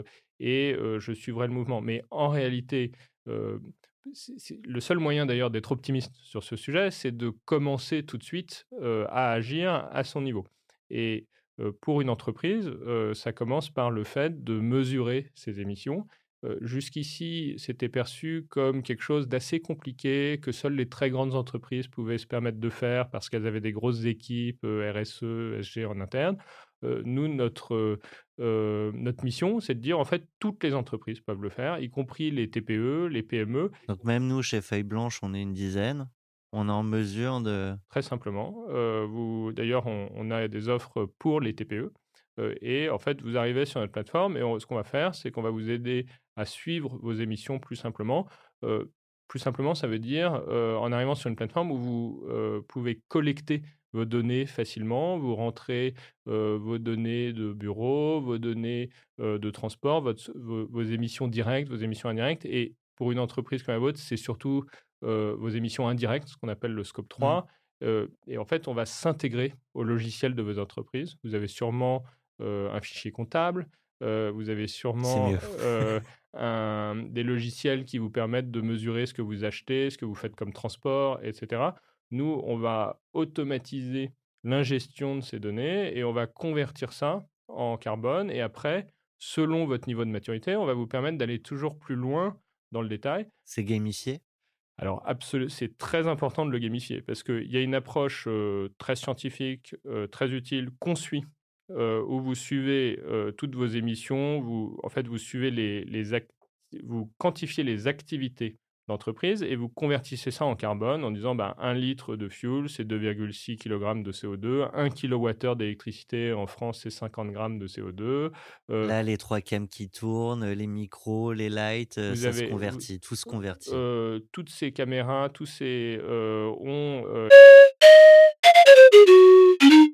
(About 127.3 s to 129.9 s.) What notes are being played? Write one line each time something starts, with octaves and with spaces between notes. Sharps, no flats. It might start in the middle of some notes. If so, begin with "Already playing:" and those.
Already playing: C#5
D#5
F5
F5
C#5
C5
G#4
F#4
C#4
D#4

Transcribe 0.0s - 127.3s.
et je suivrai le mouvement. Mais en réalité, le seul moyen d'ailleurs d'être optimiste sur ce sujet, c'est de commencer tout de suite euh, à agir à son niveau. Et euh, pour une entreprise, euh, ça commence par le fait de mesurer ses émissions. Jusqu'ici, c'était perçu comme quelque chose d'assez compliqué, que seules les très grandes entreprises pouvaient se permettre de faire parce qu'elles avaient des grosses équipes RSE, SG en interne. Euh, nous, notre, euh, notre mission, c'est de dire en fait, toutes les entreprises peuvent le faire, y compris les TPE, les PME. Donc même nous, chez Feuille Blanche, on est une dizaine. On est en mesure de... Très simplement. Euh, vous, d'ailleurs, on, on a des offres pour les TPE. Euh, et en fait, vous arrivez sur notre plateforme et on- ce qu'on va faire, c'est qu'on va vous aider à suivre vos émissions plus simplement. Plus simplement, ça veut dire en arrivant sur une plateforme où vous pouvez collecter vos données facilement, vous rentrez euh, vos données de bureau, vos données euh, de transport, votre- vos, vos émissions directes, vos émissions indirectes. Et pour une entreprise comme la vôtre, c'est surtout euh, vos émissions indirectes, ce qu'on appelle le scope 3. Euh, et en fait, on va s'intégrer au logiciel de vos entreprises. Vous avez sûrement un fichier comptable, vous avez sûrement un- des logiciels qui vous permettent de mesurer ce que vous achetez, ce que vous faites comme transport, etc. Nous, on va automatiser l'ingestion de ces données et on va convertir ça en carbone. Et après, selon votre niveau de maturité, on va vous permettre d'aller toujours plus loin dans le détail. C'est gamifié? Alors, c'est très important de le gamifier parce qu'il y a une approche euh, très scientifique, euh, très utile qu'on suit, euh, où vous suivez toutes vos émissions, vous, en fait, vous suivez les, les vous quantifiez les activités d'entreprise et vous convertissez ça en carbone en disant ben, 1 litre de fuel, c'est 2,6 kg de CO2, 1 kWh d'électricité en France, c'est 50 grammes de CO2. Euh, Là, les trois cams qui tournent, les micros, les lights, euh, ça avez- se convertit, tout se convertit. Euh, toutes ces caméras, tous ces euh, ont